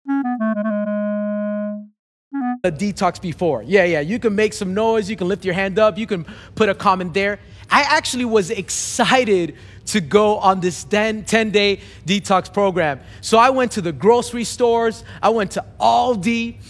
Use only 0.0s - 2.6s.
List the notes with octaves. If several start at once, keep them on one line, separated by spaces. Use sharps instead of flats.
C#4
B3
A3
G#3
A3
G#3
G#3
C#4
B3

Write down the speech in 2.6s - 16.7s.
a detox before? Yeah, yeah, you can make some noise, you can lift your hand up, you can put a comment there. I actually was excited to go on this 10, 10 day detox program. So I went to the grocery stores, I went to Aldi,